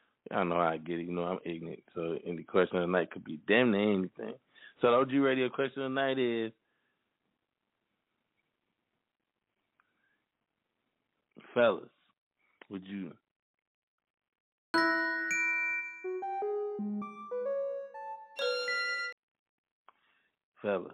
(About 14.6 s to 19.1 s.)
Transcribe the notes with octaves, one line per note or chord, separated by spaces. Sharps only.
E4 F#6 A#6
D7
F#4
G5
G#4
G#3
D6
B4
C#5
A5
B4 C#5 F6
B6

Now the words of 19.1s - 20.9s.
fellas,